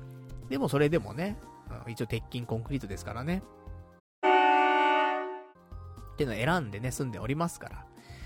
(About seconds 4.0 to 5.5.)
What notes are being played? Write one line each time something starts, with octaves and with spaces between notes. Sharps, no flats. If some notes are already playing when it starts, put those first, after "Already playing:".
D4 D#4 F#4